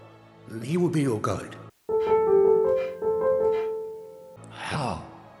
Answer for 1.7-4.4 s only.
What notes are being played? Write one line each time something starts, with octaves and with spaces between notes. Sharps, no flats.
A4
A4
G4
A4
C5
A4
C5
A4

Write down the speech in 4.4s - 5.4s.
How?